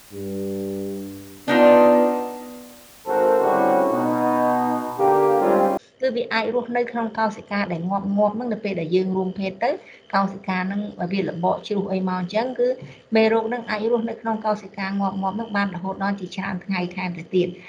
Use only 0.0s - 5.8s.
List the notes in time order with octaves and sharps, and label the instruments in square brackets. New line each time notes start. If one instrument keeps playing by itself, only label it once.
[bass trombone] G2
[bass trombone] B3 [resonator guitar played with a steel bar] D4 D#4 F4
[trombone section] G#1 F#4 A4 A#4 C5
A2 D3 G3 C4 C#4 F#4
B2 D#4
D3 A#3 G4
G3 G#3 C4 C#4 D#4 F4